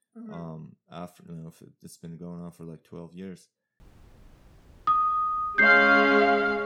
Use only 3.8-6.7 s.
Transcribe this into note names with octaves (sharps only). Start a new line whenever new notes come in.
D#6
G#3 C#4 F5 G6 C7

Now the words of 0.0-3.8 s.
Mm-hmm. um after you know if it's been going on for like 12 years